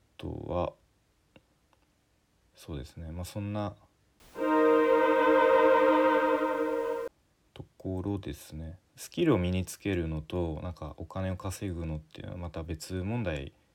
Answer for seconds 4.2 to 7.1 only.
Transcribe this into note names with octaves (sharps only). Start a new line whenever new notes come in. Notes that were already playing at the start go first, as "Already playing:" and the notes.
D#4 A#4 C5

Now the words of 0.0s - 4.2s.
とはそうですねまあそんな